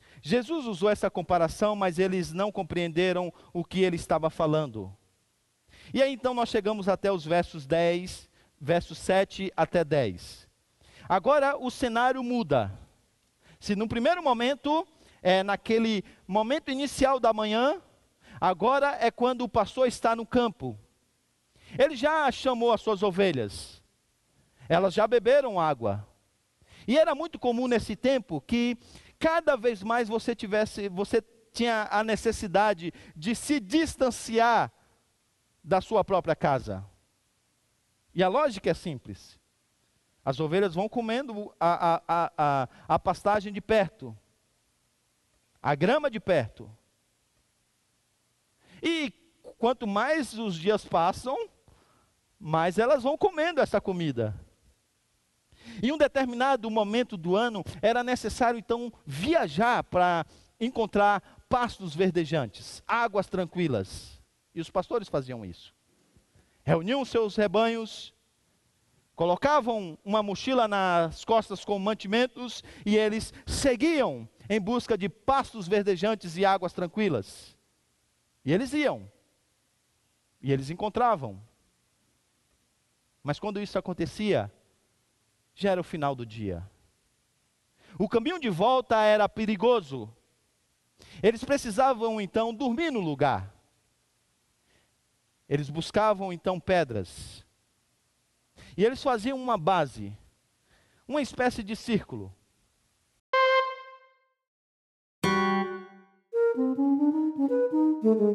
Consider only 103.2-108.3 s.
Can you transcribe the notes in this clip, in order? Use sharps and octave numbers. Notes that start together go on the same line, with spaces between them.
C5
G3 F#4
A#4
C4
C#4
D4
D#4
C#4
B4
D#4
A3
G#3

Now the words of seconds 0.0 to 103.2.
Jesus usou essa comparação, mas eles não compreenderam o que ele estava falando. E aí então nós chegamos até os versos 10, versos 7 até 10. Agora o cenário muda. Se no primeiro momento, é naquele momento inicial da manhã, agora é quando o pastor está no campo. Ele já chamou as suas ovelhas. Elas já beberam água. E era muito comum nesse tempo que cada vez mais você tivesse, você tinha a necessidade de se distanciar da sua própria casa. E a lógica é simples. As ovelhas vão comendo a, a, a, a, pastagem de perto, a grama de perto. E quanto mais os dias passam, mais elas vão comendo essa comida. Em um determinado momento do ano, era necessário então viajar para encontrar pastos verdejantes, águas tranquilas. E os pastores faziam isso. Reuniam seus rebanhos, colocavam uma mochila nas costas com mantimentos e eles seguiam em busca de pastos verdejantes e águas tranquilas. E eles iam. E eles encontravam. Mas quando isso acontecia, já era o final do dia. O caminho de volta era perigoso. Eles precisavam então dormir no lugar. Eles buscavam então pedras. E eles faziam uma base, uma espécie de círculo.